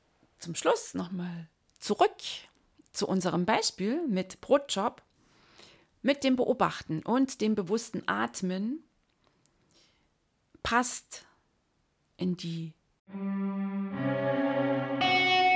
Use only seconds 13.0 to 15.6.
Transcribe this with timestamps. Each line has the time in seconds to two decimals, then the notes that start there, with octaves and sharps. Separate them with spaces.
13.11 G3
13.92 C3 C#4
15.01 F#4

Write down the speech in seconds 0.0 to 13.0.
zum Schluss nochmal zurück zu unserem Beispiel mit Brotjob. Mit dem Beobachten und dem bewussten Atmen passt in die